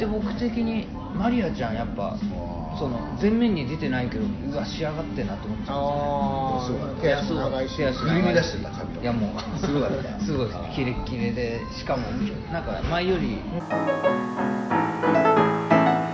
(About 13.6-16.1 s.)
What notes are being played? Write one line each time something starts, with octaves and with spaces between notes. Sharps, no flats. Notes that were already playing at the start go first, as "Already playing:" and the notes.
Already playing: G#1 G#2 E3
G#1 G#2 E3 D#5
C#5
C#2 B2 C#5
C#2 B2
A1 G#2 E3
A1 G#2 E3 B4
E5
A4
A1 A2 E3 G#4
A1 A2 E3 E5
F#5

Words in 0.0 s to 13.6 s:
で僕的にマリアちゃんやっぱその前面に出てないけどうわ仕上がってんなと思っちゃあそうあ手足長いし手足振り乱してた髪いやもうすごかった。すごいです。ねキレッキレでしかもなんか前より